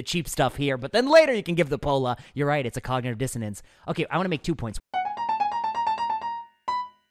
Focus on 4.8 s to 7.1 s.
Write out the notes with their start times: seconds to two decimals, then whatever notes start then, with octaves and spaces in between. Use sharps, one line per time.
4.94 F#5
5.05 G#5
5.17 A#5
5.29 A5
5.40 G#5
5.52 A#5
5.64 A5
5.75 A#5
5.87 A5
5.98 A#5
6.10 A5
6.21 A#5
6.68 B5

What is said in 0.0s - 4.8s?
the cheap stuff here. But then later you can give the Pola. You're right. It's a cognitive dissonance. Okay, I want to make two points.